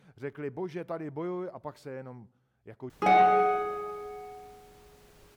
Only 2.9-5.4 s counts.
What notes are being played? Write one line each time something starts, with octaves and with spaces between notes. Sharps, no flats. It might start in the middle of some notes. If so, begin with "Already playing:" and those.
G#4 F#5